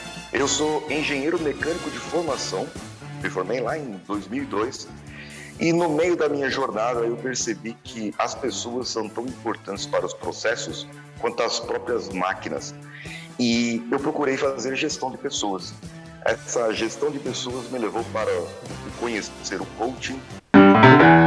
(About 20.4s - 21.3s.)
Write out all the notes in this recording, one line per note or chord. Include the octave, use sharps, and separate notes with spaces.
G2 G3
A2
C3
D3
E2 E3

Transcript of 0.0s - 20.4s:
Eu sou engenheiro mecânico de formação, me formei lá em 2002 e no meio da minha jornada eu percebi que as pessoas são tão importantes para os processos quanto as próprias máquinas. E eu procurei fazer gestão de pessoas. Essa gestão de pessoas me levou para conhecer o coaching,